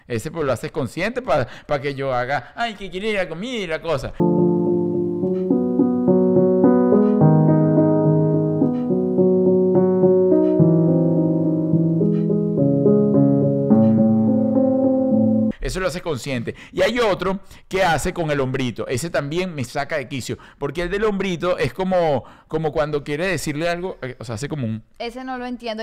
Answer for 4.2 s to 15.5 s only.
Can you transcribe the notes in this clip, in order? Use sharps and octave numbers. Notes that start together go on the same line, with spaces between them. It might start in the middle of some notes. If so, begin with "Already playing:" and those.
Already playing: D3 F3 A3
F3
F3
F3
F#3
B3
B3
F#3
F#3
B3
G#3
D#3
D#4
D#4
D#3
D#4
B3
F#3
F#3
F#3
F#3
F#3
D#4
E3
C4
D#4
D#4
E3
G#3
G#3
C#3
G#3
C#3
C#3
A2
A2
C4
C4
C4
A2